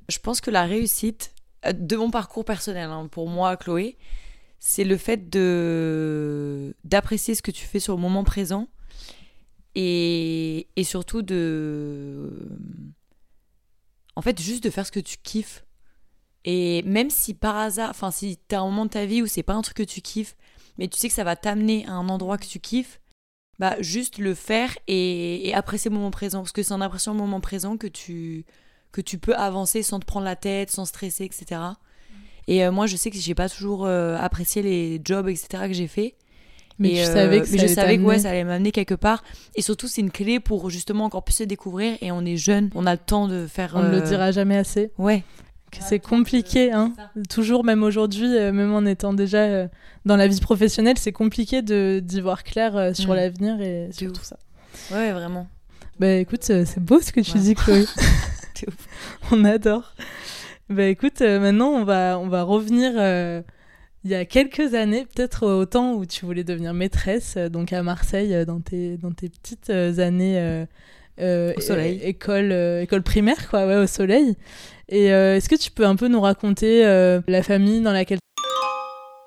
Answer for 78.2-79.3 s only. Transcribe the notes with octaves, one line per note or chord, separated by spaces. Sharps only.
D6
C5
D#6
C6
G#5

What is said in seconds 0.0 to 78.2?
Je pense que la réussite euh, de mon parcours personnel, hein, pour moi, Chloé, c'est le fait de d'apprécier ce que tu fais sur le moment présent et, et surtout de en fait juste de faire ce que tu kiffes. Et même si par hasard enfin si t'as un moment de ta vie où c'est pas un truc que tu kiffes mais tu sais que ça va t'amener à un endroit que tu kiffes bah juste le faire et, et apprécier le moment présent parce que c'est en appréciant le moment présent que tu que tu peux avancer sans te prendre la tête, sans stresser, etc. Et euh, moi, je sais que j'ai pas toujours euh, apprécié les jobs, etc. que j'ai fait. Mais Et, tu euh, savais que ça mais je savais que ouais, ça allait m'amener quelque part. Et surtout, c'est une clé pour justement encore plus se découvrir. Et on est jeune, on a le temps de faire. On ne le dira jamais assez. Ouais, que c'est compliqué, hein. Toujours, même aujourd'hui, euh, même en étant déjà euh, dans la vie professionnelle, c'est compliqué d'y voir clair euh, sur l'avenir et sur ouf. tout ça. ouais, vraiment. Bah écoute, c'est beau ce que tu Ouais. dis, Chloé. On adore. Bah écoute, maintenant on va, on va revenir il y a quelques années, peut-être au temps où tu voulais devenir maîtresse, donc à Marseille, dans tes, dans tes petites années euh, Au soleil. école, euh, école primaire, quoi, ouais, au soleil. Et euh, est-ce que tu peux un peu nous raconter euh, la famille dans laquelle